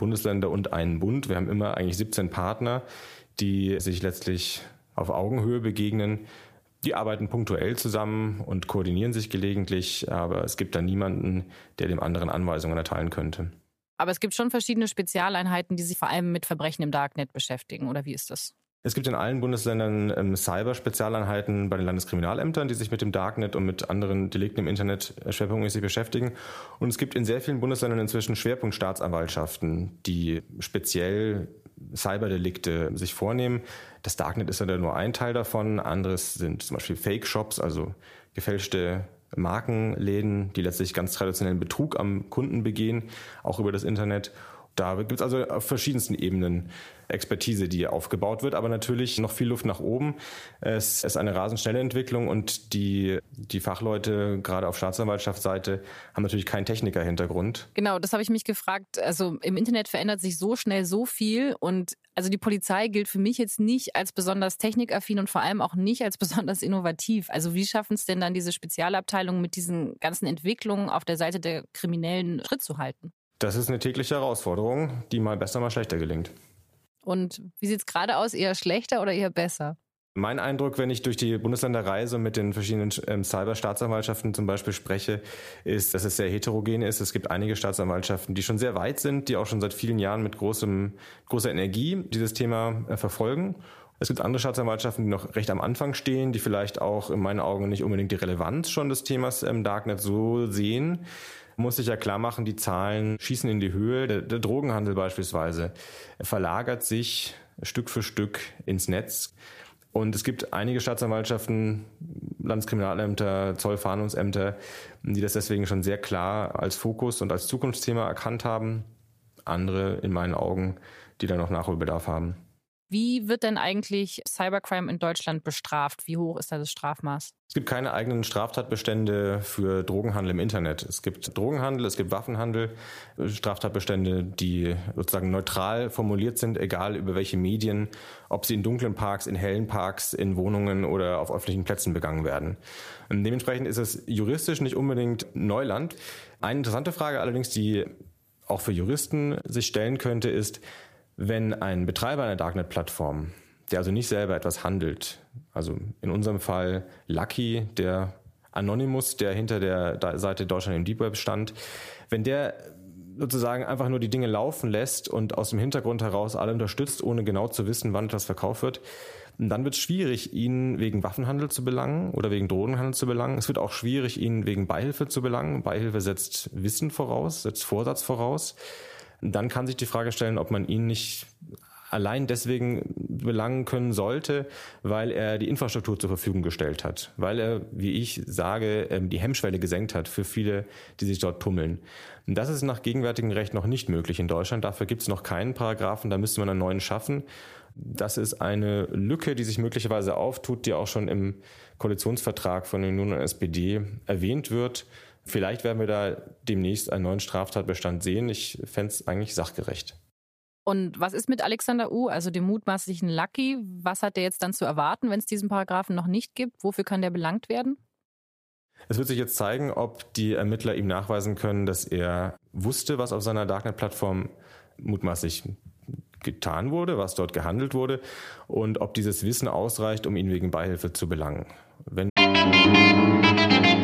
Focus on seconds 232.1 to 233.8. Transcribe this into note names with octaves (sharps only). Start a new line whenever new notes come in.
G2 F4
E4
F#2
F4
G#2
G2 F4
A2
G#2 E4
E4
F#2 C4
F4